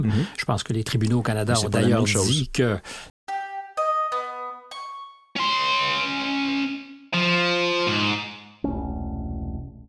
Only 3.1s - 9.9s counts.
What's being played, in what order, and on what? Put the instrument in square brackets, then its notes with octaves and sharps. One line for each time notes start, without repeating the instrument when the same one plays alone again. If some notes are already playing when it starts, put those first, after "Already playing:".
[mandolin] G4
D#5
B3
C#6
[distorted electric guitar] C#4 C6
F3
G#2
[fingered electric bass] E1 C2 A3 C#4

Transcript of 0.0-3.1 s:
Mhm. Je pense que les tribunaux au Canada ont d'ailleurs dit que